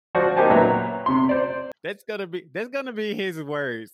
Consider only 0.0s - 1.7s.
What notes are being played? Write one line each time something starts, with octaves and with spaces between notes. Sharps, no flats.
F3 F#4 C5 D5
A#3 D#4 G4 C5 G#5 A5
A#2 F#3 B4 E5
C3 C6
C5 D5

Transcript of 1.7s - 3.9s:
That's gonna be that's gonna be his words.